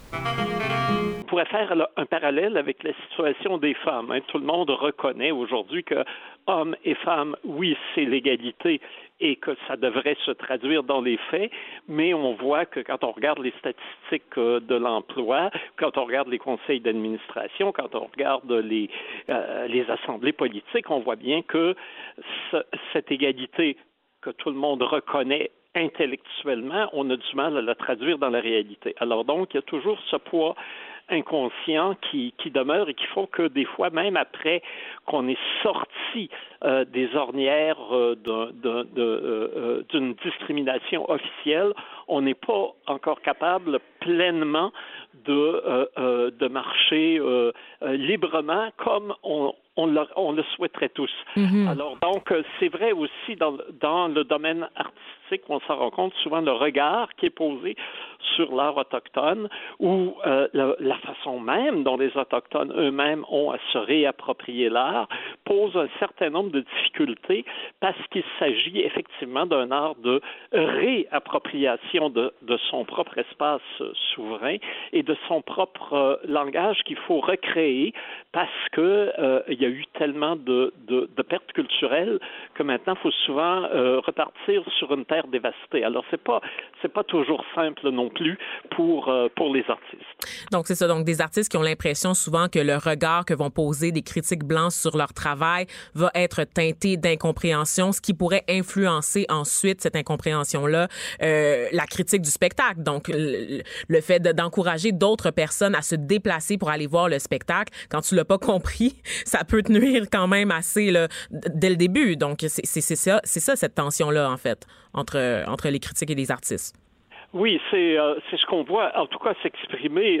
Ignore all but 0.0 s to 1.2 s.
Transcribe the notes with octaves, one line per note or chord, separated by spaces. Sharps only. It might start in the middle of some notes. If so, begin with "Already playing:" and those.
C3 E3
A#3
F3 G#3 A#3
A#3
C3 A3
A#3
F3 G#3